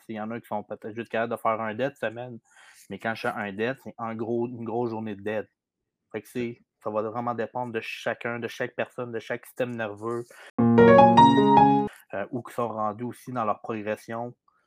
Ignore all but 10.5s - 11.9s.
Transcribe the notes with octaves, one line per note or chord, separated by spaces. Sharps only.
A#2
F#3 A#4
C#5
A#2 G#5
C#3 A#5
G#3
C#3 G#5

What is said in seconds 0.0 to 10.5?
S'il y en a qui sont peut-être juste capables de faire un dead semaine, mais quand je fais un dead, c'est gros, une grosse journée de dead. Fait que ça va vraiment dépendre de chacun, de chaque personne, de chaque système nerveux,